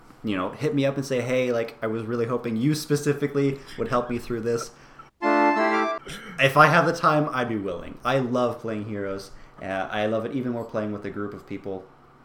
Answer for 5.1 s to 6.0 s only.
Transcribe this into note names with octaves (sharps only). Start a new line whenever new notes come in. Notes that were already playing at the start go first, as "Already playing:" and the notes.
A3 D4 F4 A5 C6
A3 E4 G4 C6 E6
D6 F6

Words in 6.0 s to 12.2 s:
If I have the time, I'd be willing. I love playing Heroes. Uh, I love it even more playing with a group of people.